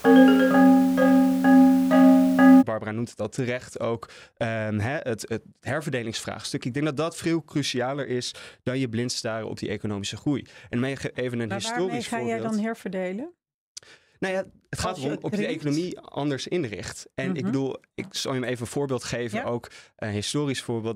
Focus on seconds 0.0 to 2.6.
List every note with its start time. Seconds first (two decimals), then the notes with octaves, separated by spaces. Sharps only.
0.04 F#3 C4 A#4
0.16 C5
0.28 G#4
0.40 C5
0.51 F#3 C4
0.98 F#3 C4 C5
1.45 F#3 C4
1.91 F#3 C4 D#5
2.38 F#3 C4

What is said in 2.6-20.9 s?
Barbara noemt het al terecht ook. ehm, hè, het, het herverdelingsvraagstuk. Ik denk dat dat veel crucialer is dan je blind staren op die economische groei. En even een Maar historisch waarmee ga jij voorbeeld. dan herverdelen? Nou ja, het gaat erom of je de economie anders inricht. En ik Mhm. bedoel, ik zal je hem even een voorbeeld geven. Ja. Ook een historisch voorbeeld.